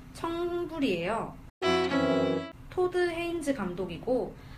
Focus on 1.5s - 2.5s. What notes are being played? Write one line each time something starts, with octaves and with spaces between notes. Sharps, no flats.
F2 E4 F#4
F#2 E3 C4 C#4 E4